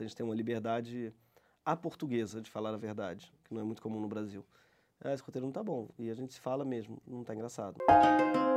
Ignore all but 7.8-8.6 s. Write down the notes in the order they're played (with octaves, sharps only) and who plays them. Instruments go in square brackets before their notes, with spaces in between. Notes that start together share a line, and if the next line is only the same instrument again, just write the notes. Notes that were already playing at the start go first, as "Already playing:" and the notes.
Already playing: [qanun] F#4 C5
[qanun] D#4 [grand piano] F5 G#5
[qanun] D#4
C5
C4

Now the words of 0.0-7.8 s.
A gente tem uma liberdade a portuguesa, de falar a verdade, que não é muito comum no Brasil. Ah, esse roteiro não tá bom. E a gente se fala mesmo, não tá engraçado.